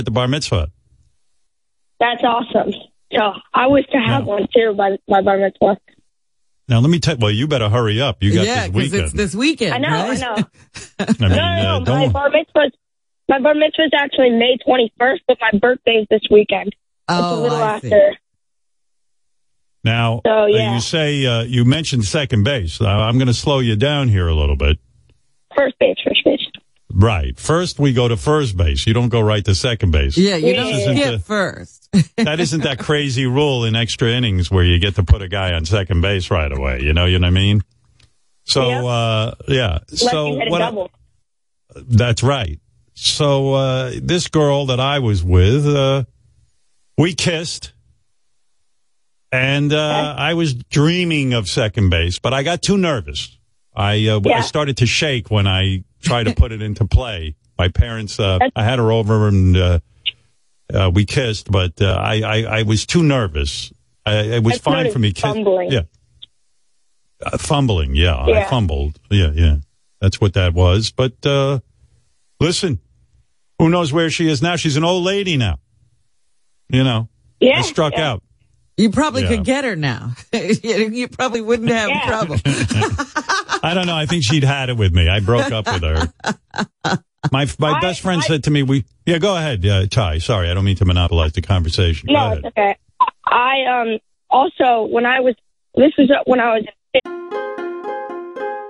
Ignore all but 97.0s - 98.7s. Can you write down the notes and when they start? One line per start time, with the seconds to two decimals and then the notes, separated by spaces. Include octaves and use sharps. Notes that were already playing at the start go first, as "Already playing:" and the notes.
97.05 F4
97.31 G#4 C5
97.58 F4
97.84 G#4 C5
98.09 F4
98.36 G#4 C5